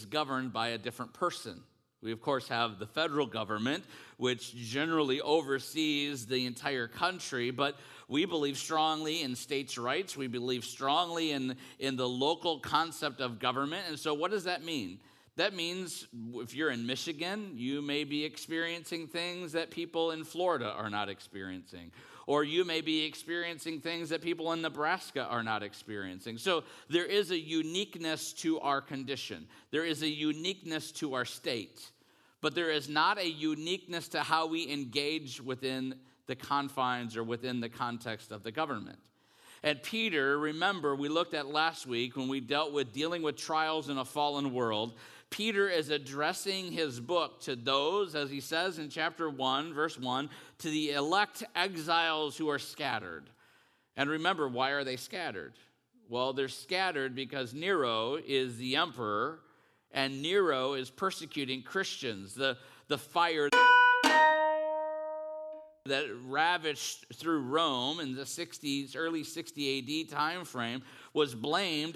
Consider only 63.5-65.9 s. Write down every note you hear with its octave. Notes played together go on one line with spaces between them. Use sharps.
B4
D#4 A#5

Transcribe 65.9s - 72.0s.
that ravaged through Rome in the 60s, early 60 AD time frame was blamed